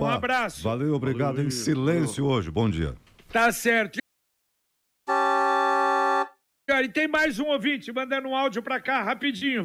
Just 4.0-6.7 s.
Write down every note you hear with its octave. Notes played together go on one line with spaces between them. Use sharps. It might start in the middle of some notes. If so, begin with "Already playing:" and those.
C#4 G4 A5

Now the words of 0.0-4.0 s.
Opa, um abraço. Valeu, obrigado. Em silêncio hoje. Bom dia. Tá certo.